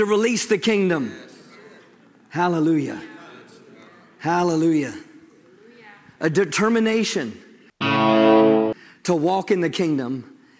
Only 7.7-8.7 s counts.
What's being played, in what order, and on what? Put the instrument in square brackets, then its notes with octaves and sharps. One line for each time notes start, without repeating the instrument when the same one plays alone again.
[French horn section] A2 [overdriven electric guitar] C#3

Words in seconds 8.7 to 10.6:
to walk in the kingdom